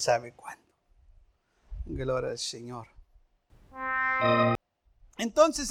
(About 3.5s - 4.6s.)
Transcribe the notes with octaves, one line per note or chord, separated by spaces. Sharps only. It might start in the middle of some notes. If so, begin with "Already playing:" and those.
C4
A#2 D#5 D#6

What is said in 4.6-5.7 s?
Entonces